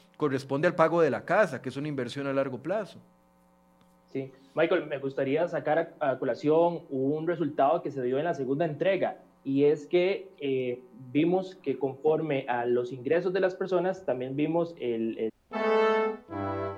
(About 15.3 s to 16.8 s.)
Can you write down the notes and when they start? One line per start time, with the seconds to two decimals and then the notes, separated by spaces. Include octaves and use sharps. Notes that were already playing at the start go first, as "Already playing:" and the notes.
15.53 G#3 A3 B3 G#4 A4
16.30 G2 E4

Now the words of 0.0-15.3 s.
corresponde al pago de la casa, que es una inversión a largo plazo. Sí, Michael, me gustaría sacar a, colación un resultado que se dio en la segunda entrega, y es que eh, vimos que conforme a los ingresos de las personas, también vimos